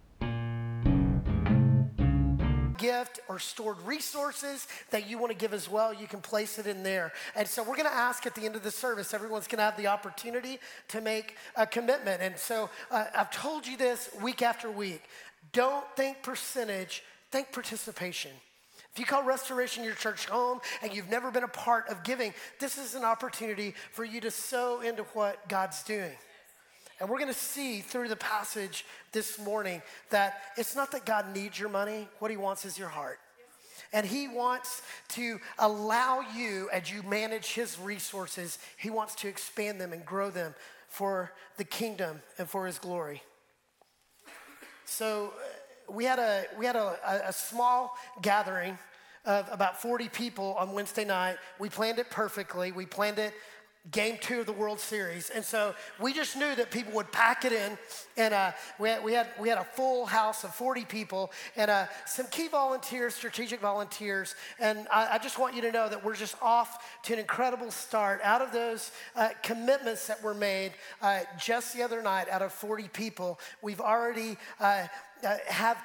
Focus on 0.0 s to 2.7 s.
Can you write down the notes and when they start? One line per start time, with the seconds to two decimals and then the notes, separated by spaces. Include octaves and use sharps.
0.21 A#2
0.85 D1 B1 F#2 C#3
1.25 A1 E2 G#2
1.49 G#2 C3 G#3 A3
1.98 C2 G2 C#3
2.39 C2 D3 E3 A#3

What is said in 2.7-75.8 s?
gift or stored resources that you want to give as well, you can place it in there. And so, we're going to ask at the end of the service, everyone's going to have the opportunity to make a commitment. And so, uh, I've told you this week after week. Don't think percentage, think participation. If you call Restoration your church home and you've never been a part of giving, this is an opportunity for you to sow into what God's doing. And we're going to see through the passage this morning that it's not that God needs your money, what He wants is your heart. And He wants to allow you, as you manage His resources, He wants to expand them and grow them for the kingdom and for His glory. So uh, we had a, we had a, a small gathering of about 40 people on Wednesday night. We planned it perfectly. We planned it game two of the World Series. And so we just knew that people would pack it in. And uh, we, had, we, had, we had a full house of 40 people and uh, some key volunteers, strategic volunteers. And I, I, just want you to know that we're just off to an incredible start. Out of those uh, commitments that were made uh, just the other night, out of 40 people, we've already uh, have